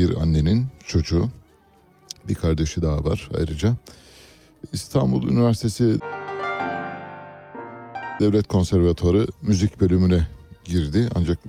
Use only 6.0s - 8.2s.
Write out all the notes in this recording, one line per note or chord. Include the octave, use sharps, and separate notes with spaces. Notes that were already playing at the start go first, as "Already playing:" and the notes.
Already playing: G2 D3 G3 A#3 G4 A#4
G4
G4
D5
F5
G2 D3 F3 C4 G5
A#2 A#3
G5
A#5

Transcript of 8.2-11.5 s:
Devlet Konservatuarı müzik bölümüne girdi ancak